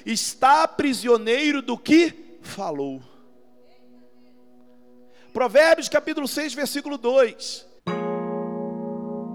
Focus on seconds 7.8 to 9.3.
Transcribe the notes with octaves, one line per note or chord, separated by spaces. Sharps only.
F3 G#3 A#3 G#4 C#5 G#5